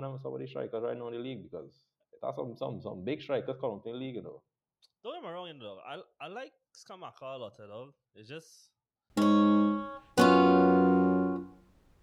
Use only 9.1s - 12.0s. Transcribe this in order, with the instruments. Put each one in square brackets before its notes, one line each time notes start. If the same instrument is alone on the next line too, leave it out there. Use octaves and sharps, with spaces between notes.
[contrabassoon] G#2 [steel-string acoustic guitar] C#4 C#5
[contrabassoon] F#2 [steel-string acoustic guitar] B3 C#4 F4